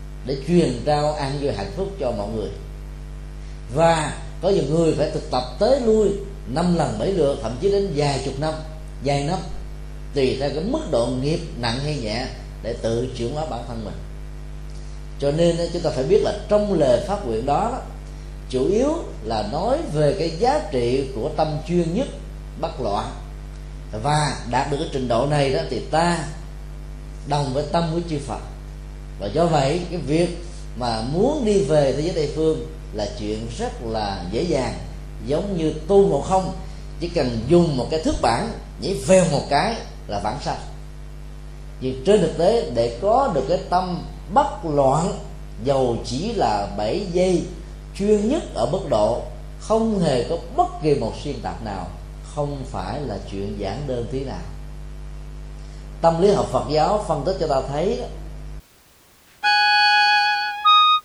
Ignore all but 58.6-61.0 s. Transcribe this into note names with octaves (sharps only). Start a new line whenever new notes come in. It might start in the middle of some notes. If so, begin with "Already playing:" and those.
G#5 F#6
D#6